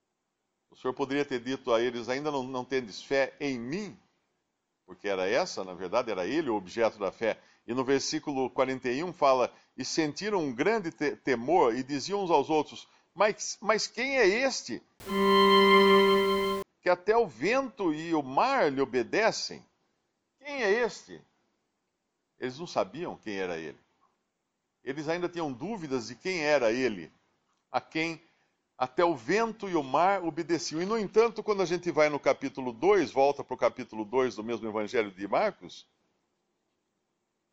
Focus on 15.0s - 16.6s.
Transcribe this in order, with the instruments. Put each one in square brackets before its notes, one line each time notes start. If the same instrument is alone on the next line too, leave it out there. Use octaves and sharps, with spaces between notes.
[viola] G3 C6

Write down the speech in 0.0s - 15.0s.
O Senhor poderia ter dito a eles: ainda não, não tendes fé em mim? Porque era essa, na verdade, era ele o objeto da fé. E no versículo 41 fala: E sentiram um grande te temor e diziam uns aos outros: mas, mas quem é este